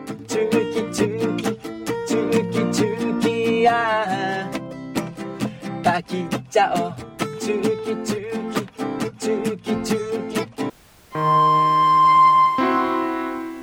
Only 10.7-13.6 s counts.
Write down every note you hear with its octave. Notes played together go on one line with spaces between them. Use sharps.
D#3 C6
C4 E4 F#4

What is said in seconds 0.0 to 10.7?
チュキチュキ、チュキチュキやパキッチャオ。チュキチュキ、チュキチュキ、